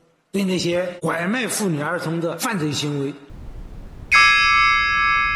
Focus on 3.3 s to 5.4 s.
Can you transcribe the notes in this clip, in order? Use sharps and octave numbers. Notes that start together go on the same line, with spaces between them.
D6 E6 G#6 C7 C#7 D#7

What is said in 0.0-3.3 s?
对那些拐卖妇女儿童的犯罪行为，